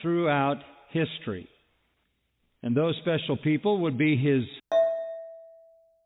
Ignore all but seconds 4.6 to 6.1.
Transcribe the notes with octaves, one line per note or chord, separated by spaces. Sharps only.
E5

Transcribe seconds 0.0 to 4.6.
throughout history. And those special people would be his